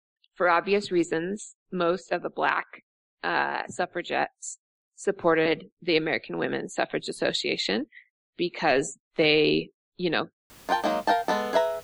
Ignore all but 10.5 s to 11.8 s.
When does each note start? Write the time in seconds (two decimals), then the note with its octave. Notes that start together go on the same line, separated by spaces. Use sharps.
10.69 F4 A#4 F#5 G5 A5
10.84 F#3 G#3 A#3 D#4
11.07 A#4 F5 G5 A5
11.28 G#3 B3 A4
11.53 G#4 B4 E5 A#5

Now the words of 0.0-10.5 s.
for obvious reasons, most of the black, uh, suffragettes supported the American Women's Suffrage Association because they, you know,